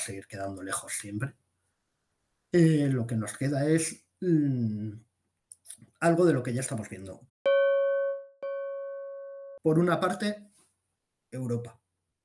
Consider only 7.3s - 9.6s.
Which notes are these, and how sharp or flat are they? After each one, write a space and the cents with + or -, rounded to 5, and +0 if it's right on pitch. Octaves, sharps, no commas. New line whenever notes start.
C#5 -5
C#5 -5